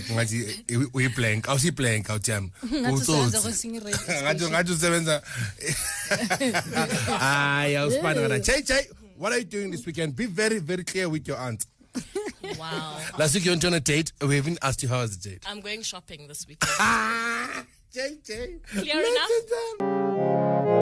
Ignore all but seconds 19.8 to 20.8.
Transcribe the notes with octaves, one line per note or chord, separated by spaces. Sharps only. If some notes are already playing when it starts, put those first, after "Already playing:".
Already playing: C#3 G3 G4
C#3 F3 G#3
A#2 F3 G#3 G#4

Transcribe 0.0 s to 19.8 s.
ngathi we blank. I'll see blank out time. Ngathi usebenza kwesinye i-radio Ngathi station. ngathi usebenza. Hayi, awusifani ngana. JJ, what are you doing this weekend? Be very very clear with your aunt. Wow. Last week you went on a date. We haven't asked you how was the date. I'm going shopping this weekend. Ah, JJ. Clear enough?